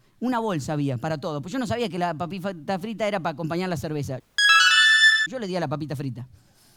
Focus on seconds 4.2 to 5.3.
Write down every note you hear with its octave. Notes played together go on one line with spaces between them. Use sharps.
G#6
E6
F#6
A6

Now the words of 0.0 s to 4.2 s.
Una bolsa había para todo. Pues yo no sabía que la papita frita era para acompañar la cerveza.